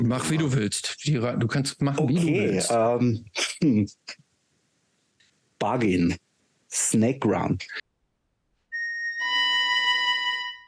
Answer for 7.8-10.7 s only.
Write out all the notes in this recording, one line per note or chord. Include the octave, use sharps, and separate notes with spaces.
A#6
B5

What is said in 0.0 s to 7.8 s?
Mach wie du willst. Du kannst machen, okay, wie du willst. Ähm, hm. Bargain. Snack Run.